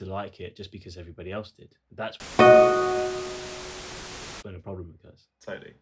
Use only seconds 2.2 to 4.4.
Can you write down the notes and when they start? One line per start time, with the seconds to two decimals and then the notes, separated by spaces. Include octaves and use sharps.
2.39 F#4 D#5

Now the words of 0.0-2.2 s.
like it just because everybody else did. That's